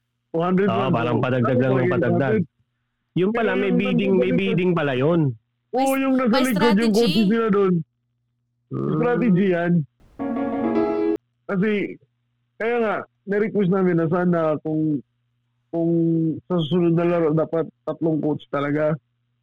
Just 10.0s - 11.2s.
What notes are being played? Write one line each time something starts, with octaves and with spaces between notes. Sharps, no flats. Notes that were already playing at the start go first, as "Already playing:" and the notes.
A#3 C#4
A#3 C#4
A#3 C#4
E4 G#4
E4 G#4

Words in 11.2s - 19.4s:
Kasi, kaya nga, na-request namin na sana kung kung sa susunod na laro dapat tatlong coach talaga.